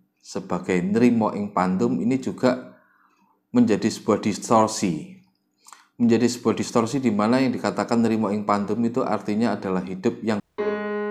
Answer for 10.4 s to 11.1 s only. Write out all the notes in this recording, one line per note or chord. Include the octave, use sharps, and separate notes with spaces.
G#3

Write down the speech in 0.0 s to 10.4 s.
sebagai nerimo ing pandum ini juga menjadi sebuah distorsi. Menjadi sebuah distorsi di mana yang dikatakan nerimo ing pandum itu artinya adalah hidup yang